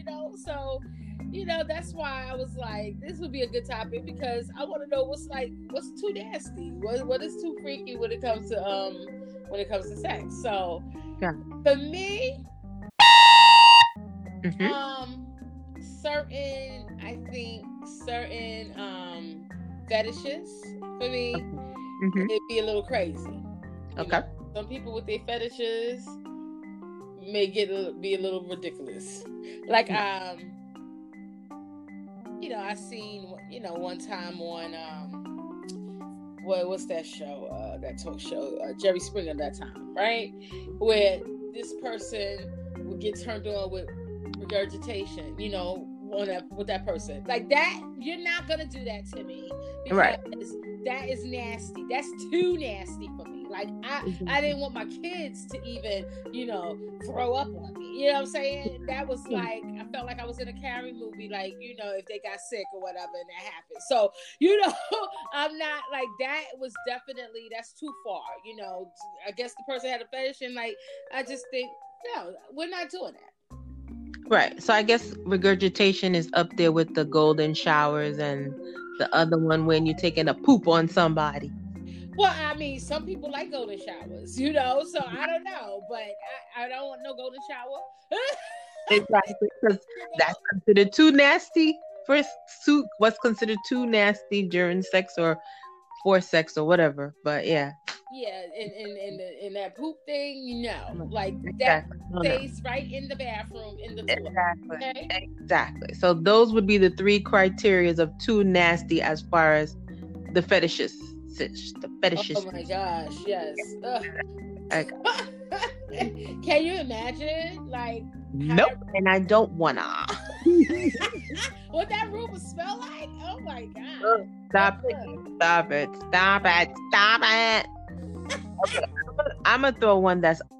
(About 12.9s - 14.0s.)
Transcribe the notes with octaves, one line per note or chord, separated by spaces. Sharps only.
G#5 A#5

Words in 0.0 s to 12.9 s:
know so you know that's why i was like this would be a good topic because i want to know what's like what's too nasty what, what is too freaky when it comes to um when it comes to sex so Yeah. for me